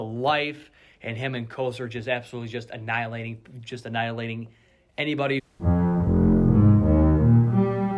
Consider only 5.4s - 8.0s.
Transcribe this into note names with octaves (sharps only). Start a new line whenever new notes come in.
F2
F1
G#2
D#2
A#2
G3